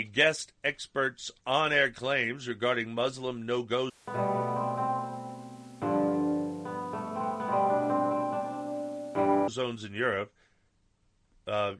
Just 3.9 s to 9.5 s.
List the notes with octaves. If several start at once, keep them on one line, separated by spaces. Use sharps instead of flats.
B3
B2 G3 A3
B3
C4
C4
G2 D3 F3
B3
A3
B3 C4
B3
B2 G3 C4
D4
C4
C4
D4
G2 E3 G3